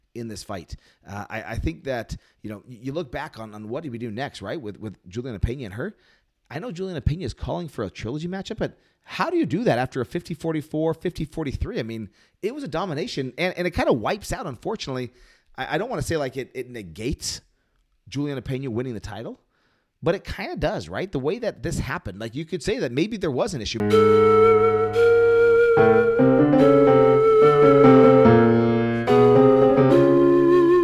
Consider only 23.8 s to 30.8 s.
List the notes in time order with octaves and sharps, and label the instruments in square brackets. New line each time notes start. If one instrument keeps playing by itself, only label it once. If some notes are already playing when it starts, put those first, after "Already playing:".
Already playing: [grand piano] G#2 G#3
[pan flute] A4
A#4
[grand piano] A2 A3
C3 C4
D3 D4
C4
[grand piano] C#3 C#4 [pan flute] A4
[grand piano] C3 C4
D3 D4
C#3 C#4
C3 C4
C3 C4
A#2 A#3
[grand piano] B2 B3 [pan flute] G#4
[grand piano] C3 C4
C4
C#4
C3 C4
[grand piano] C#3 C#4 [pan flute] F4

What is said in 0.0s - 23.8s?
in this fight. Uh, I, I think that you know you look back on on what did we do next, right? With with Juliana Pena and her. I know Juliana Pena is calling for a trilogy matchup, but how do you do that after a 50 44, 50 43? I mean, it was a domination, and, and it kind of wipes out, unfortunately. I, I don't want to say like it, it negates Juliana Pena winning the title, but it kind of does, right? The way that this happened, like you could say that maybe there was an issue,